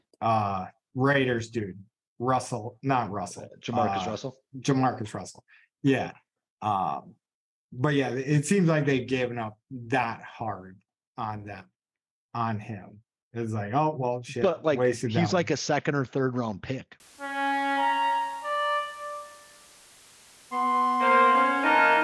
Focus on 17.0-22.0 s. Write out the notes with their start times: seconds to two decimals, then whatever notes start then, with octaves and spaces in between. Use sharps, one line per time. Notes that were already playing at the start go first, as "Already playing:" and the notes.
17.21 C#4
17.78 A#5
18.44 D5
20.52 B3 C6
21.01 A#3 C5
21.35 C#4
21.64 E3 A#3 D#4 A#4 A5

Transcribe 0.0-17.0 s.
Uh Raiders dude. Russell, not Russell. Jamarcus uh, Russell. Jamarcus Russell. Yeah. Um, but yeah, it seems like they've given up that hard on them, on him. It's like, oh well, shit. But like he's like a second or third round pick.